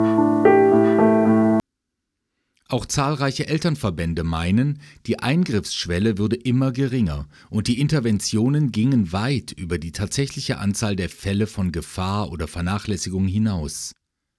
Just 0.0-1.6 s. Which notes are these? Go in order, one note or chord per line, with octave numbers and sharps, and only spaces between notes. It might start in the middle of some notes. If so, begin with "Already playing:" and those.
Already playing: A2
D4
G4
A2
A3
A2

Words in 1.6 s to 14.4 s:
Auch zahlreiche Elternverbände meinen, die Eingriffsschwelle würde immer geringer und die Interventionen gingen weit über die tatsächliche Anzahl der Fälle von Gefahr oder Vernachlässigung hinaus.